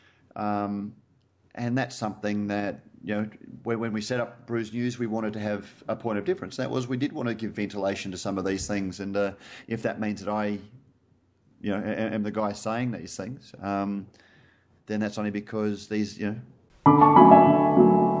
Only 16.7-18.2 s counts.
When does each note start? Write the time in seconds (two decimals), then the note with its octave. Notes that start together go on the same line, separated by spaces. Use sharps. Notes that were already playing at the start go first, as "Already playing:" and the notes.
16.86 D3 B5 D6
17.01 A5 C#6
17.16 F#3 A3 G#5 B5
17.31 E5 G#5
17.46 D3
17.77 F#3 A3